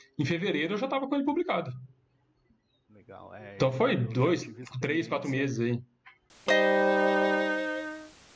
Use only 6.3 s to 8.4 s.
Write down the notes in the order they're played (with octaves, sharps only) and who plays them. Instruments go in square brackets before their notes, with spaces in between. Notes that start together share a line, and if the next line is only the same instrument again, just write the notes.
[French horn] G3 [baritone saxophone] D#4 [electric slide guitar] C5 [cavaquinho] D#5 D#6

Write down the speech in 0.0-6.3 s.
em fevereiro eu já estava com ele publicado. Legal. É, então foi dois, três, quatro meses aí.